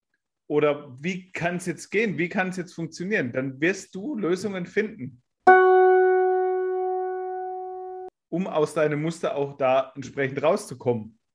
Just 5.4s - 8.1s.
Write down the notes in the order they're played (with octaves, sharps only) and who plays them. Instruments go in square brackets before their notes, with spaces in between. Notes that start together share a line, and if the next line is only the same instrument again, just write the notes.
[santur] F#4 F#5